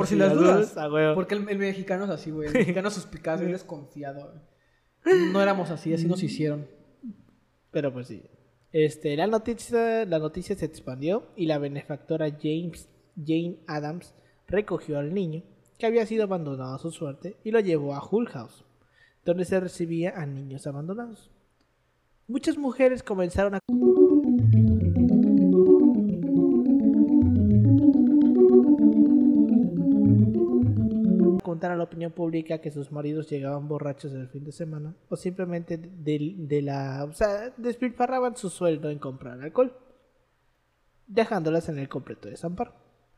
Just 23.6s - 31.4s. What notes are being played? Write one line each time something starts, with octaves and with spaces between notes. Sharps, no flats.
B3
F#4
D4
D4
B3
A2
A3
F#2
F3
B3
G#3
C#4
F#3
F#4
D4
B3
G#3
F3
C#4
F4
B3
C#4
A3
D4
B3
F#2
G#3
A2
C#4
D4
B3
D4
B3
F#4
B3
D4
A3
D4
B3
D4
A3
B3
F3
C#4
G#3
A2
A3
F4
B3
G#2
A3
A3
F#3
F4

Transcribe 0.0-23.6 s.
por, si las dudas. a huevo. porque el, el mexicano es así, güey. El mexicano es suspicaz, es desconfiado. No éramos así, así nos hicieron. Pero pues sí. Este, la noticia, se expandió y la benefactora James, Jane Adams recogió al niño que había sido abandonado a su suerte y lo llevó a Hull House, donde se recibía a niños abandonados. Muchas mujeres comenzaron a